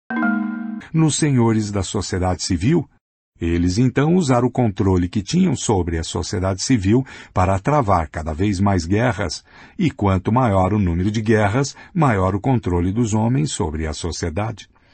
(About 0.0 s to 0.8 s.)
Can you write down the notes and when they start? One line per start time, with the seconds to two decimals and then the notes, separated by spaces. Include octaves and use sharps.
0.10 A#3
0.16 D#4
0.23 G#3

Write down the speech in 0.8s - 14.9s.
nos senhores da sociedade civil. Eles então usaram o controle que tinham sobre a sociedade civil para travar cada vez mais guerras, e quanto maior o número de guerras, maior o controle dos homens sobre a sociedade.